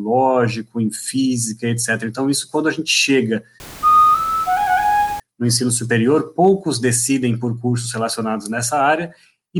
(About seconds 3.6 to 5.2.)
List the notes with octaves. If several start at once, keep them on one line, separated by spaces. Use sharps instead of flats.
D#6
E6
F#5
G#5
F#5
G#5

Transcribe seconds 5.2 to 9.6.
no ensino superior, poucos decidem por cursos relacionados nessa área, e